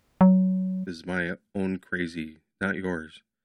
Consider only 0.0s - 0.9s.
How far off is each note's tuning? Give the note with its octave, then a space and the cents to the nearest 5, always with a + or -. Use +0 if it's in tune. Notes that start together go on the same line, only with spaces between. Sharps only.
F#3 +15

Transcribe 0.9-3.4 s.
is my own crazy, not yours.